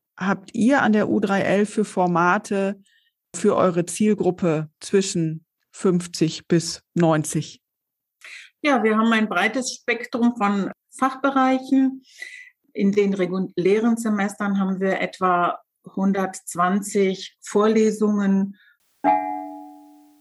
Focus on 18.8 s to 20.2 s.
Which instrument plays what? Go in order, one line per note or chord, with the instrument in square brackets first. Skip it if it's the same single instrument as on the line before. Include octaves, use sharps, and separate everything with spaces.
[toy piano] D4 E5 F#5 G#5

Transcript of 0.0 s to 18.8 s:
habt ihr an der U3L für Formate für eure Zielgruppe zwischen 50 bis 90? Ja, wir haben ein breites Spektrum von Fachbereichen. In den regulären Semestern haben wir etwa 120 Vorlesungen